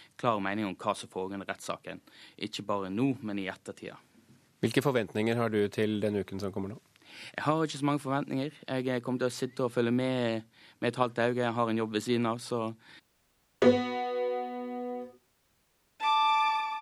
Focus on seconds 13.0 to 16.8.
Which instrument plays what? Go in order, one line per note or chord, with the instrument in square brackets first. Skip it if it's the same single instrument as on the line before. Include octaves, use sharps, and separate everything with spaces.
[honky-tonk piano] B3 F#4
[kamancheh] A5 D6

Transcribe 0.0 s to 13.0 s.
klar mening om hva som foregår i rettssaken. Ikke bare nå, men i ettertida. Hvilke forventninger har du til den uken som kommer nå? Jeg har ikke så mange forventninger. Jeg kommer til å sitte og følge med med et halvt øye. Jeg har en jobb ved siden av, så